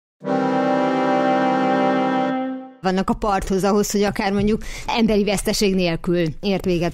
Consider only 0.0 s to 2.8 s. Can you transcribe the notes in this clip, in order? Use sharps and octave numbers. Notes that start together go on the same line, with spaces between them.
D#3 E3 G3 C4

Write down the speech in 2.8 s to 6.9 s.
vannak a parthoz ahhoz, hogy akár mondjuk emberi veszteség nélkül ért véget.